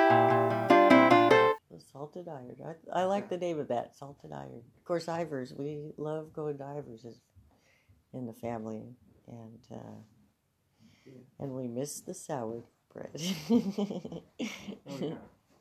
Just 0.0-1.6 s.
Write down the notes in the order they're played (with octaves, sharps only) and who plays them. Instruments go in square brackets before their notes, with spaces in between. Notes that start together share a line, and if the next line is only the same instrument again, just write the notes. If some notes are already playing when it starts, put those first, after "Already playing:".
Already playing: [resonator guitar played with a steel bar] E4 G4
A#2
A#2
G3
G3 D4 F4
A#2 C4 E4
A#2 D4 F4
G3 A4 C5